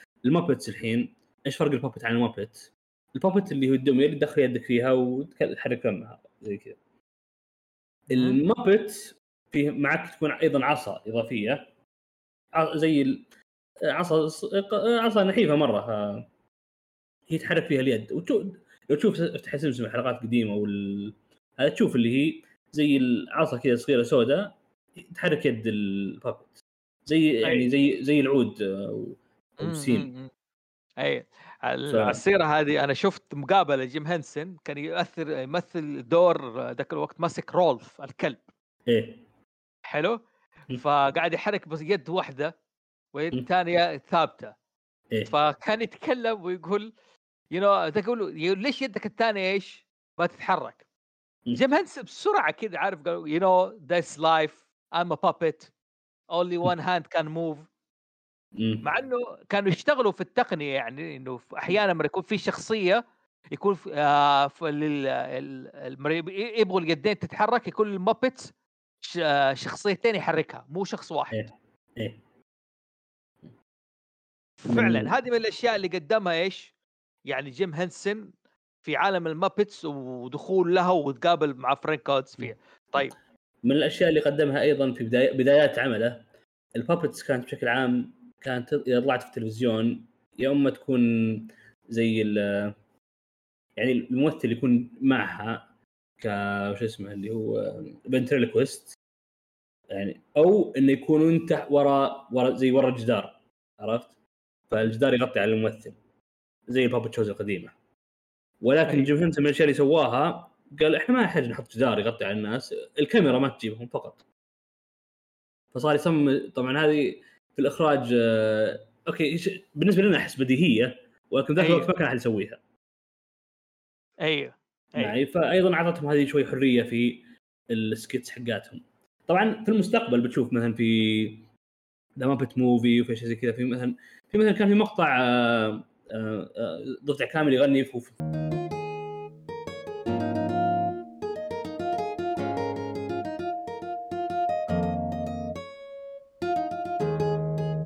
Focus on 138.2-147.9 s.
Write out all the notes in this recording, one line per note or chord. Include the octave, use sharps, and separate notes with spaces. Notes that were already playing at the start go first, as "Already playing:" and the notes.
Already playing: D#2 D#3 A#3
D#4
F4
G#4
A#4
C#5
G#4
G#2 F3 A#3 C#4 F4
D#4
D#4
F4
G#4
D#5
A#4
D#4
F4
A#4
G#4
F4
G#2 G#3 C#4 F4
A#4
A#4
G#4
F4
D#4
F4
A#4
F4
F4
F4
D#5
F2 D#3 A#3 D#5
D#5
D#5
D#5
C#5
F4
D#4
F4
F4
D#2 D#3 G#3 G#4
G#4
G#4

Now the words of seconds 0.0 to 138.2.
ال Muppets الحين. إيش فرق ال puppet عن ال Muppet؟ البابت اللي هو الدمية اللي تدخل يدك فيها وتحرك فمها زي كذا. المابت فيه معك تكون أيضا عصا إضافية. زي عصا عصا نحيفة مرة. هي تحرك فيها اليد. وتشوف لو تشوف افتح سمسم حلقات قديمة وال تشوف اللي هي زي العصا كذا صغيرة سوداء. تحرك يد البابت زي يعني زي زي العود آه، أو السين. أي. على السيرة هذه أنا شفت مقابلة جيم هنسن كان يؤثر يمثل دور ذاك الوقت ماسك رولف الكلب. إيه. حلو. فقاعد يحرك بس يد واحدة واليد م. الثانية ثابتة. إيه. فكان يتكلم ويقول you know تقول ليش يدك الثانية إيش؟ ما تتحرك. جيم هنسن بسرعة كذا عارف قال you know this life a puppet only one hand can move مم. مع إنه كانوا يشتغلوا في التقنية يعني إنه أحيانا لما يكون في شخصية يكون في آه في لل- ال- يبغوا اليدين تتحرك يكون ال Muppets آه، شخصيتين يحركها مو شخص واحد إيه. إيه. فعلا هذه من الأشياء اللي قدمها إيش؟ يعني جيم هنسن في عالم ال Muppets ودخول لها وتقابل مع فرانك أوز فيها طيب من الأشياء اللي قدمها أيضا في بداية بدايات عمله ال puppets كانت بشكل عام كانت إذا طلعت في التلفزيون يا اما تكون زي ال- يعني الممثل يكون معها ك وش اسمه اللي هو ventriloquist يعني أو إنه يكون انت ورا ورا زي ورا الجدار عرفت؟ فالجدار يغطي على الممثل زي ال puppet shows القديمة ولكن. جيم من الأشياء اللي سواها قال إحنا ما نحتاج نحط جدار يغطي على الناس الكاميرا ما تجيبهم فقط. فصار يصمم طبعا هذه في الإخراج آه، أوكي بالنسبة لنا أحس بديهية ولكن ذاك أيوه. الوقت ما كان أحد يسويها. أيوه. أيوه. معي فايضا أعطتهم هذه شوي حرية في ال sketches حقاتهم. طبعا في المستقبل بتشوف مثلا في The Muppet Movie وفي شيء زي كذا في مثلا في مثلا كان في مقطع آه، آه، ضفدع كامل يغني في